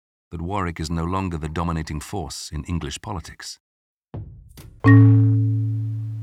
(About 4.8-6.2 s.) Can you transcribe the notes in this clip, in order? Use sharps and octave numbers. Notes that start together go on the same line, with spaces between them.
A2 C#4 A#6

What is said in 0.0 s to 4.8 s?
that Warwick is no longer the dominating force in English politics.